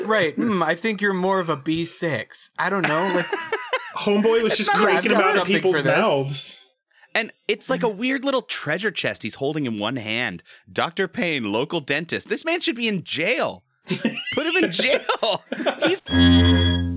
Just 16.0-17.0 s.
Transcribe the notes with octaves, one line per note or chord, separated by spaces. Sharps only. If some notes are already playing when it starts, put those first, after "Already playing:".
F2 G#6